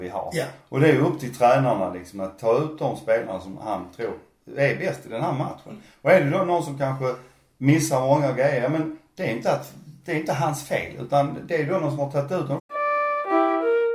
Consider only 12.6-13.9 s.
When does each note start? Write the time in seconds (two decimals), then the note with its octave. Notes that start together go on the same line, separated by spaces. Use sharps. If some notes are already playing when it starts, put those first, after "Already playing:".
12.73 D5
13.28 E4 G4
13.63 A#4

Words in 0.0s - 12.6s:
vi har. Ja. Och det är upp till tränarna liksom att ta ut de spelarna som han tror är bäst i den här matchen. Och är det då någon som kanske missar många grejer, men det är inte att det är inte hans fel utan det är då någon som har tagit ut, då